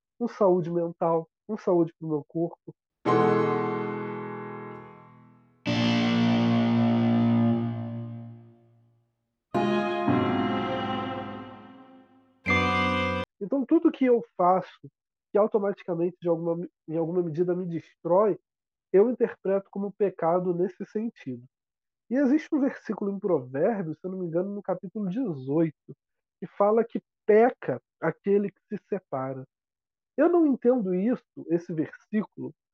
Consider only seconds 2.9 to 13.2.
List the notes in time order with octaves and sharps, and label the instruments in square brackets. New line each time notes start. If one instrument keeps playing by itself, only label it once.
[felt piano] B2 E3 G#3 A4 F#5 C6
[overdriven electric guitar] A#2 D4
[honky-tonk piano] G#3 [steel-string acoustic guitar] F4 [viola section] D#5 G#5
[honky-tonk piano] B1 G#2 [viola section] C4
[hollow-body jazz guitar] F#2 D4 F#4 [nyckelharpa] B3 C5 [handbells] D6 C7 D7